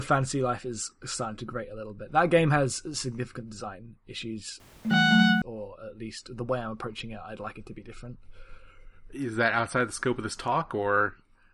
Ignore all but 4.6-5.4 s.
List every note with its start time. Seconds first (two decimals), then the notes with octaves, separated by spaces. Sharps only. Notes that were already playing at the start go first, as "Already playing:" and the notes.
4.85 A3
4.91 E3 G3 F#5
5.11 F#3 A3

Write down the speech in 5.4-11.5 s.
or at least the way I'm approaching it, I'd like it to be different. Is that outside the scope of this talk, or